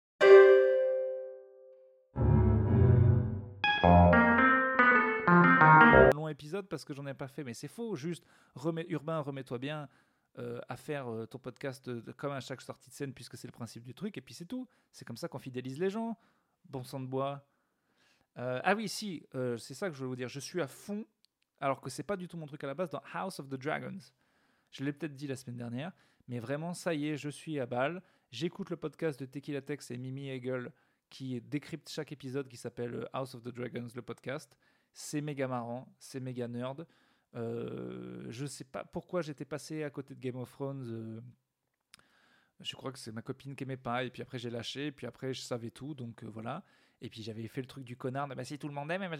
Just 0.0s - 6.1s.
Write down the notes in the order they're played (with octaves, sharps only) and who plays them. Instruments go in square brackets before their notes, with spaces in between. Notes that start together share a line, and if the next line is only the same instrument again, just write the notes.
[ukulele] G4 C5 D5
[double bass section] D2 G#2
F1 G2 B2
[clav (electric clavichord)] G#5
F2
A#3
C4
B3
A4
F3
C4
D#3
A#3
C2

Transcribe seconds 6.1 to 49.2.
long épisode parce que j'en ai pas fait. Mais c'est faux. Juste, remets, Urbain, remets-toi bien euh, à faire ton podcast de- comme à chaque sortie de scène puisque c'est le principe du truc. Et puis c'est tout. C'est comme ça qu'on fidélise les gens. Bon sang de bois. Euh, ah oui, si. euh, c'est ça que je voulais vous dire. Je suis à fond. Alors que c'est pas du tout mon truc à la base dans House of the Dragons. Je l'ai peut-être dit la semaine dernière, mais vraiment, ça y est, je suis à balle. J'écoute le podcast de Tequila Tex et Mimi Hegel qui décrypte chaque épisode qui s'appelle House of the Dragons, le podcast. C'est méga marrant, c'est méga nerd. Euh, je sais pas pourquoi j'étais passé à côté de Game of Thrones. Je crois que c'est ma copine qui aimait pas, et puis après j'ai lâché, et puis après je savais tout, donc euh, voilà. Et puis j'avais fait le truc du connard, bah, si tout le monde aime, je